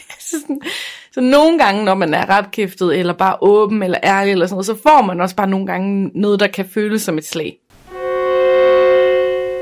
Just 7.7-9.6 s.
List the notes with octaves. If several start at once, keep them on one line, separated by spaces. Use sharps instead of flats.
F#4 C5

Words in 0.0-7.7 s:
så, sådan, så nogle gange, når man er retkæftet, eller bare åben, eller ærlig, eller sådan noget, så får man også bare nogle gange noget, der kan føles som et slag.